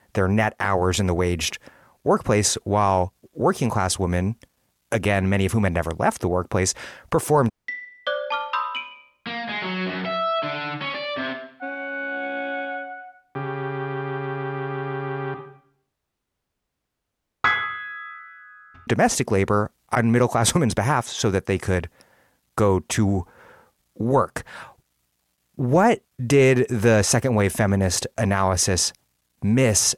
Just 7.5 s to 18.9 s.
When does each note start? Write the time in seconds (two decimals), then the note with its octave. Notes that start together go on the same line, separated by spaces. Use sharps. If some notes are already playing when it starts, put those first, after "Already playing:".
7.68 B6
8.07 C5 D5 D6 F#6
8.30 A5 D6 F6
8.53 B5 C6 D#6 E6 G6
8.75 D7 D#7 F#7
9.27 A#3
9.49 G#3
9.62 F#3
9.86 F#2
10.05 E5
10.43 D3
10.81 C#4
10.94 D5
11.17 C3
11.63 C#4 F#5
13.35 C#3 G4
17.44 D#6 E6 F#6 G#6 B6 C7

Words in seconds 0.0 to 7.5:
their net hours in the waged workplace, while working class women, again, many of whom had never left the workplace, performed